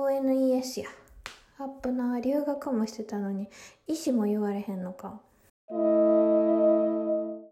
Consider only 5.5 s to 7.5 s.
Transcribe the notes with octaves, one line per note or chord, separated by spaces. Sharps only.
A3 E4 D#5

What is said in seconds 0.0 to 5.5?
や。アップな、留学もしてたのに、意思も言われへんのか。